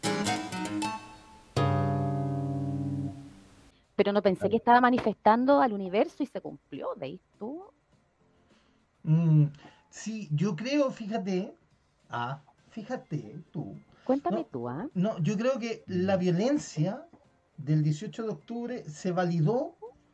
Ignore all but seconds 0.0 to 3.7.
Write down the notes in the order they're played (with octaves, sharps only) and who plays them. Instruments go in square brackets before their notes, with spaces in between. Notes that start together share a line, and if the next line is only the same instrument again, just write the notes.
[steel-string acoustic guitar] C3 E3 G3 G#3 D4 G#4
A#3 C4 D#4 F5 F#5
E4
F#3 D#4
G#2
A3 A5
G2 C#3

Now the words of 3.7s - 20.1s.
Pero no pensé que estaba manifestando al universo y se cumplió, de ahí estuvo. Mm, sí, yo creo, fíjate, ah, fíjate tú, Cuéntame No. tú, ¿ah? no, yo creo que la violencia del 18 de octubre se validó